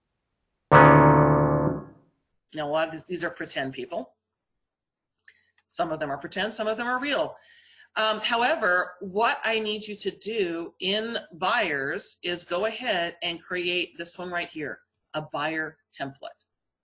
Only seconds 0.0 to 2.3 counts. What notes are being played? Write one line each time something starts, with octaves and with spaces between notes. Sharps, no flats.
D2 A#2 D3 D#3 B3 C#4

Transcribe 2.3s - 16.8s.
Now, a lot of these, these are pretend people. Some of them are pretend, some of them are real. Um, however, what I need you to do in buyers is go ahead and create this one right here, a buyer template.